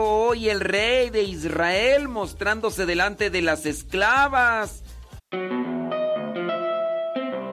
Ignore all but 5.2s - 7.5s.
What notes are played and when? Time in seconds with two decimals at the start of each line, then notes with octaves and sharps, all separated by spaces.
5.33 F#3
5.51 B2
5.64 E2
5.92 D#5
6.16 D2
6.36 F3
6.49 E5
7.16 C4
7.32 C2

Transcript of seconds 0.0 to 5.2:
hoy el rey de Israel mostrándose delante de las esclavas,